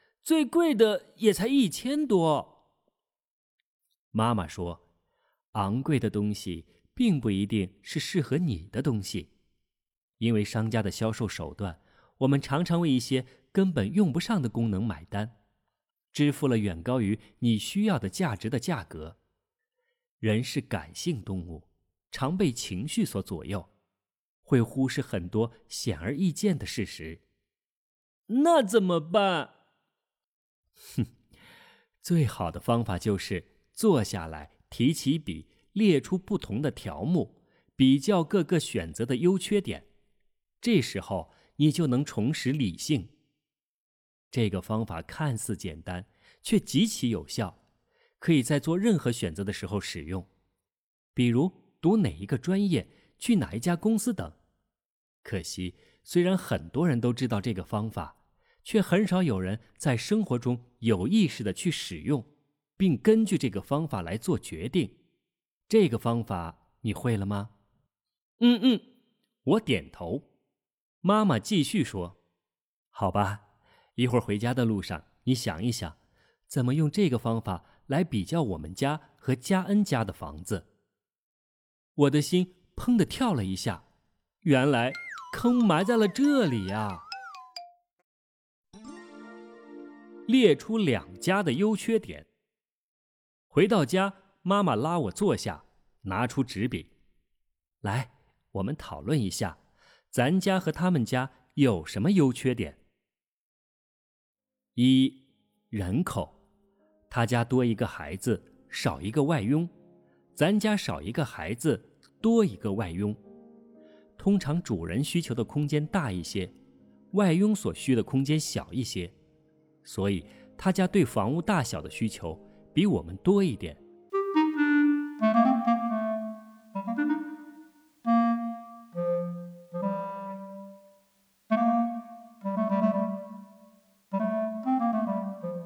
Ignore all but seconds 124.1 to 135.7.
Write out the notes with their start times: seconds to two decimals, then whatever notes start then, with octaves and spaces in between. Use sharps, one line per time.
124.14 G4
124.36 D#4
124.57 D4
125.22 A3
125.34 A#3
125.45 C4
125.67 A#3
125.89 A3
126.76 G3
126.87 A#3
126.98 D4
127.09 D#4
128.07 A#3
128.95 F3
129.74 F3
129.82 G3
131.52 A3
131.57 A#3
132.44 G3
132.57 A3
132.70 G3
132.82 A3
132.94 G3
134.13 G3
134.20 A3
134.66 C4
134.80 A#3
134.93 A3
135.07 G3
135.43 F3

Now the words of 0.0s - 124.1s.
最贵的也才一千多。”妈妈说：“昂贵的东西并不一定是适合你的东西，因为商家的销售手段，我们常常为一些根本用不上的功能买单，支付了远高于你需要的价值的价格。人是感性动物，常被情绪所左右，会忽视很多显而易见的事实。那怎么办？哼，最好的方法就是。”坐下来，提起笔，列出不同的条目，比较各个选择的优缺点。这时候，你就能重拾理性。这个方法看似简单，却极其有效，可以在做任何选择的时候使用，比如读哪一个专业、去哪一家公司等。可惜，虽然很多人都知道这个方法，却很少有人在生活中有意识的去使用。并根据这个方法来做决定。这个方法你会了吗？嗯嗯，我点头。妈妈继续说：“好吧，一会儿回家的路上，你想一想，怎么用这个方法来比较我们家和嘉恩家的房子。”我的心砰的跳了一下，原来坑埋在了这里呀！列出两家的优缺点。回到家，妈妈拉我坐下，拿出纸笔，来，我们讨论一下，咱家和他们家有什么优缺点。一人口，他家多一个孩子，少一个外佣；咱家少一个孩子，多一个外佣。通常主人需求的空间大一些，外佣所需的空间小一些，所以他家对房屋大小的需求。比我们多一点，